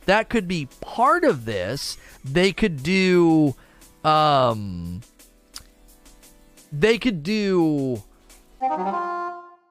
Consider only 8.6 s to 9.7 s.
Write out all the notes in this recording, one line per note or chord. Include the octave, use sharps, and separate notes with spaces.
C4
D#4
F#3
G3
F4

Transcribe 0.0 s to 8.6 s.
That could be part of this. They could do um they could do